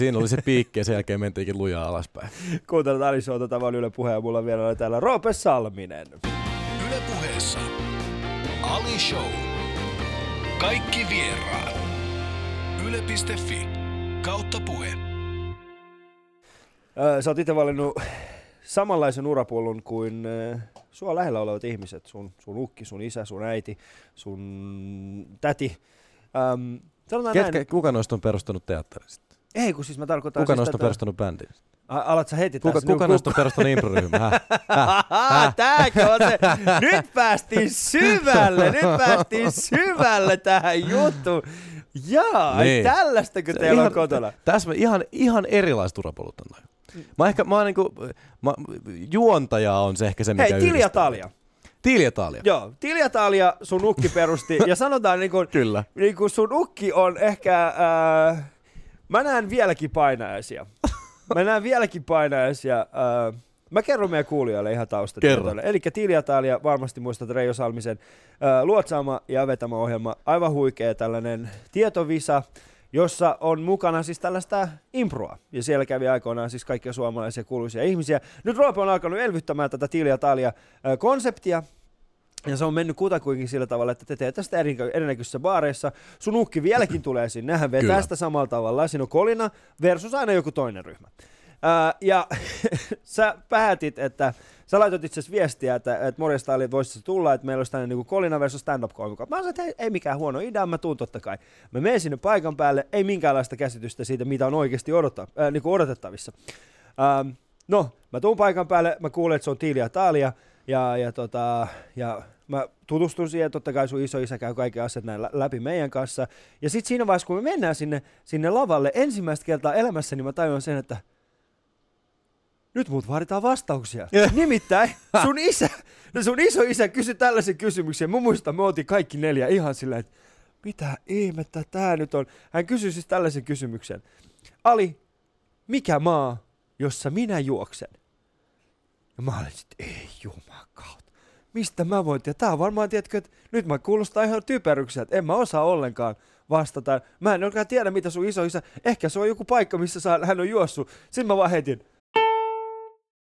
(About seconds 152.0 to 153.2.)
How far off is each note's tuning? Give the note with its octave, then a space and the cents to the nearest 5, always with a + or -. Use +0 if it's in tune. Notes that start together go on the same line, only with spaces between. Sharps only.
A4 +20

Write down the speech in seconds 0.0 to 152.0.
Siinä oli se piikki ja sen jälkeen mentiinkin lujaa alaspäin. Kuuntelut Ali Showta, tämä on Yle Puhe ja mulla vielä täällä Roope Salminen. Yle Puheessa Ali Show. Kaikki vieraat. Yle.fi kautta puhe. Sä oot itse valinnut samanlaisen urapolun kuin äh, sua lähellä olevat ihmiset, sun, sun ukki, sun isä, sun äiti, sun täti. Ähm, Ketkä, näin, kuka noista on perustanut teatterista? Ei, kun siis mä tarkoitan... Kuka siis noista on perustanut bändin? Alat sä heti kuka, tässä? Kuka noista on perustanut improryhmää? Tääkö on se? Nyt päästiin syvälle, nyt päästiin syvälle tähän juttuun. Jaa, niin. tällaista kun teillä on kotona. Tässä ihan, ihan erilaiset urapolut on Mä ehkä, mä niinku, mä, juontaja on se ehkä se, mikä Hei, Tilja Talja. Tiljatalia. Joo, Tiljatalia sun ukki perusti, ja sanotaan niin kuin, Kyllä. niin kuin sun ukki on ehkä, äh, mä näen vieläkin painajaisia. Mä näen vieläkin painajaisia. Äh, mä kerron meidän kuulijoille ihan taustatietoille. Eli Tiljatalia, varmasti muistat Reijo Salmisen äh, luotsaama ja vetämä ohjelma. Aivan huikea tällainen tietovisa, jossa on mukana siis tällaista improa. Ja siellä kävi aikoinaan siis kaikkia suomalaisia kuuluisia ihmisiä. Nyt Roope on alkanut elvyttämään tätä Tilja Talia konseptia, ja se on mennyt kutakuinkin sillä tavalla, että te teette sitä eri, erinäköisissä baareissa. Sun ukki vieläkin tulee sinne, hän vetää Kyllä. sitä samalla tavalla. Siinä on kolina versus aina joku toinen ryhmä. Ää, ja sä päätit, että sä laitoit itse asiassa viestiä, että, että morjesta oli, että tulla, että meillä olisi tämmöinen niin kolina versus stand-up komikko. Mä sanoin, että ei, ei mikään huono idea, mä tuun totta kai. Mä menen sinne paikan päälle, ei minkäänlaista käsitystä siitä, mitä on oikeasti odota, äh, niin kuin odotettavissa. Ähm, no, mä tuun paikan päälle, mä kuulen, että se on Tiilia Taalia, ja, ja, tota, ja mä tutustun siihen, totta kai sun isoisä käy kaikki asiat näin lä- läpi meidän kanssa. Ja sitten siinä vaiheessa, kun me mennään sinne, sinne lavalle ensimmäistä kertaa elämässäni, mä tajuan sen, että nyt muut vaaditaan vastauksia. Nimittäin sun isä, no sun iso isä kysyi tällaisen kysymyksen. Mä muistan, me oltiin kaikki neljä ihan silleen, että mitä ihmettä tää nyt on. Hän kysyi siis tällaisen kysymyksen. Ali, mikä maa, jossa minä juoksen? Ja mä olin sitten, ei jumakauta. Mistä mä voin tietää? Tää on varmaan, tiedätkö, että nyt mä kuulostaa ihan typerykseltä. En mä osaa ollenkaan vastata. Mä en oikein tiedä, mitä sun iso isä... Ehkä se on joku paikka, missä hän on juossut. Sitten mä vaan heitin,